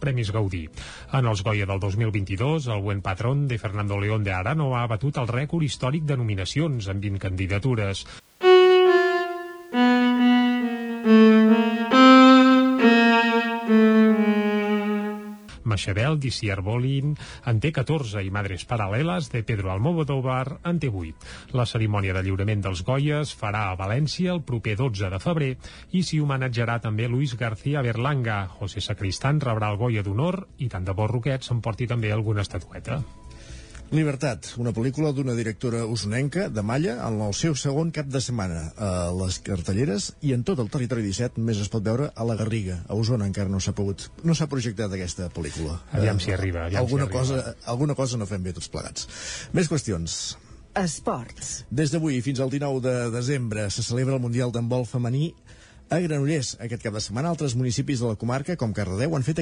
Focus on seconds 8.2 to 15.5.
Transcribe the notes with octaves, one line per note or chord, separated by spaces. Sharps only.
F#4
F4
B3
B3
A#3
A3
A#3
C4
A#3
A3
G#3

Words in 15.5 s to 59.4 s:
Machabel, d'Iciar Bolin en té 14 i Madres Paral·leles de Pedro Almodóvar en té 8. La cerimònia de lliurament dels Goyes farà a València el proper 12 de febrer i s'hi homenatjarà també Luis García Berlanga. José Sacristán rebrà el Goya d'honor i tant de bo Roquet s'emporti també alguna estatueta. Libertat, una pel·lícula d'una directora usonenca de Malla en el seu segon cap de setmana a les cartelleres i en tot el territori 17 més es pot veure a la Garriga a Osona encara no s'ha pogut no s'ha projectat aquesta pel·lícula aviam si arriba aviam alguna, si arriba. cosa, alguna cosa no fem bé tots plegats més qüestions Esports. des d'avui fins al 19 de desembre se celebra el Mundial d'handbol femení a Granollers, aquest cap de setmana, altres municipis de la comarca, com Cardedeu, han fet